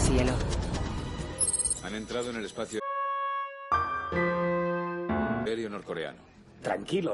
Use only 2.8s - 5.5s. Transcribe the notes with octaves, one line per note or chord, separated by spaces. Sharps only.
C#5
D6 G6
F3 C5 B6
D2 F#4
A#2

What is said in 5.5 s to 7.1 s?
aéreo norcoreano. Tranquilo,